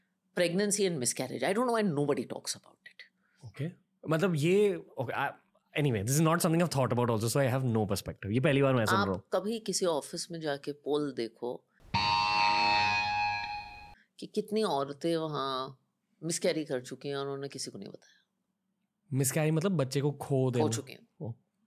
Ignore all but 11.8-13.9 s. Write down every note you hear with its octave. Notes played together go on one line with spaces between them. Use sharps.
G#5 A#5